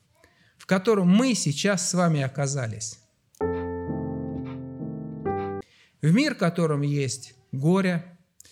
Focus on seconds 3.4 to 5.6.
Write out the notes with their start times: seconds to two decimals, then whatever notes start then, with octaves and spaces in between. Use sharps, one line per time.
3.41 F2 A4
3.87 C3 D#3 A3 C4
4.34 C3
4.79 D#3 A3
5.25 G2 G4